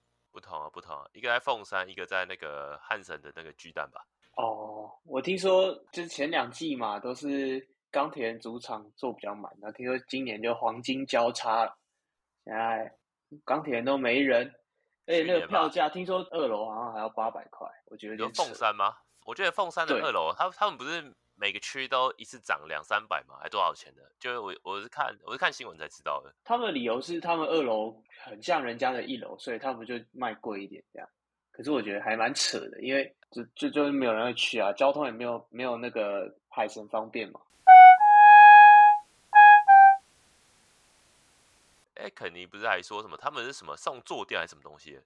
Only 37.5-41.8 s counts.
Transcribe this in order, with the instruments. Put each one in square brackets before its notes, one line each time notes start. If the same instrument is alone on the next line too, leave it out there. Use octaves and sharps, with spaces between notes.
[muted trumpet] F#5
G#5
G#5
G5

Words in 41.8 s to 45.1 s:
哎，肯尼不是还说什么他们是什么送坐垫还是什么东西？